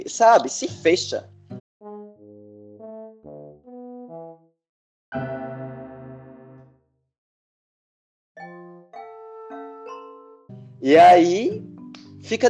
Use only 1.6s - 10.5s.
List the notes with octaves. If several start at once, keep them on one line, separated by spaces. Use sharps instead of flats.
G#3
G#2
A3
D2
B3
E3
D#2 C3 E5 G5 F#6
F3 D#5 G5
A4 F5 G5
C#4 F5
B4 A#5 C6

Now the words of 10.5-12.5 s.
E aí fica